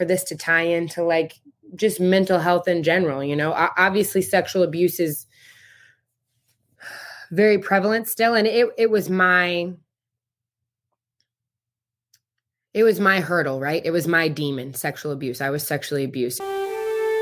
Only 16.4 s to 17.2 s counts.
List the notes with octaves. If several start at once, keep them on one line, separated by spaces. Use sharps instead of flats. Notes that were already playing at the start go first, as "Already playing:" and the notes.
Already playing: G4
A4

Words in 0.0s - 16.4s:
this to tie into like just mental health in general. You know, obviously sexual abuse is very prevalent still, and it it was my it was my hurdle right it was my demon sexual abuse i was sexually abused